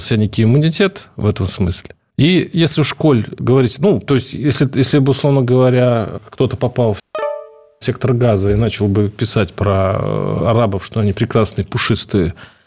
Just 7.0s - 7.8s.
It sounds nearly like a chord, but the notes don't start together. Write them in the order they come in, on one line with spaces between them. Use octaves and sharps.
D#5 A4 D5